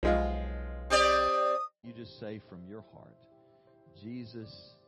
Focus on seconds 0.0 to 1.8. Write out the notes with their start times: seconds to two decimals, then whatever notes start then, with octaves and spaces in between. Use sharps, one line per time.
0.03 B1 F3 G#3 F4
0.90 C4 G4 D5 D#6